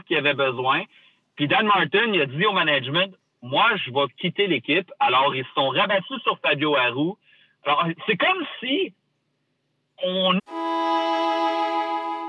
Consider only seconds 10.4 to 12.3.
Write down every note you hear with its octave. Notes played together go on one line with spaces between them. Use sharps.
E4 G#4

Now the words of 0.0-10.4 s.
qu'il avait besoin. Puis Dan Martin, il a dit au management, moi, je vais quitter l'équipe. Alors, ils se sont rabattus sur Fabio Harou. Alors, c'est comme si on